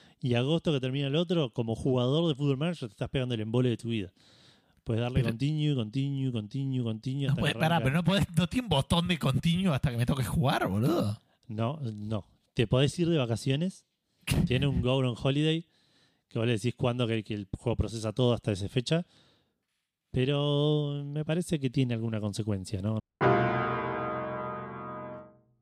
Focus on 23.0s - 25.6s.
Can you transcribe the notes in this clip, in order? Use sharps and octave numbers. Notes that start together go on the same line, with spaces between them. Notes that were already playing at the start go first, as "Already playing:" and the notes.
F1 C2 B2 F4